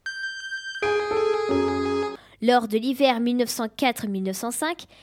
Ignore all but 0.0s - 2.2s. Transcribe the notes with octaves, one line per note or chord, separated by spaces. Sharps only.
G6
G#4 G#5 G6 D7
A4
F#2 F#3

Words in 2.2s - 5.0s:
Lors de l'hiver 1904-1905,